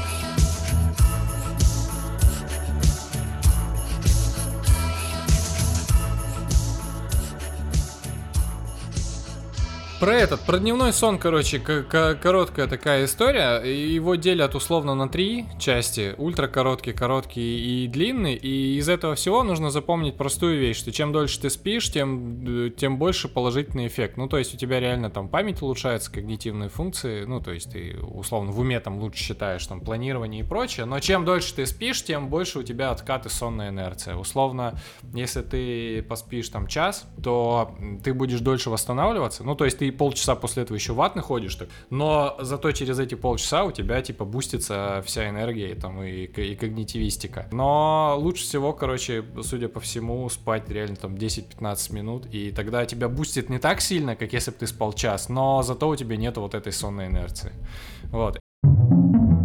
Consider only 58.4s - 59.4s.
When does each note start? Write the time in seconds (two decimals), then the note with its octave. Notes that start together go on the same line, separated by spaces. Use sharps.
58.64 E2 G2 C#3
58.77 G#2 B2
58.91 F3 C4 C#4
59.14 G#1 A3 A#3
59.27 F2 C3 E3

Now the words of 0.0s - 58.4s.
Про этот, про дневной сон, короче, короткая такая история. Его делят условно на три части. Ультра короткий, короткий и длинный. И из этого всего нужно запомнить простую вещь, что чем дольше ты спишь, тем, э, тем больше положительный эффект. Ну, то есть у тебя реально там память улучшается, когнитивные функции. Ну, то есть ты условно в уме там лучше считаешь там планирование и прочее. Но чем дольше ты спишь, тем больше у тебя откаты сонная инерция. Условно, если ты поспишь там час, то ты будешь дольше восстанавливаться. Ну, то есть ты полчаса после этого еще ватный ходишь, так. Но зато через эти полчаса у тебя типа бустится вся энергия и там и, и когнитивистика. Но лучше всего, короче, судя по всему, спать реально там 10-15 минут, и тогда тебя бустит не так сильно, как если бы ты спал час, но зато у тебя нет вот этой сонной инерции. Вот.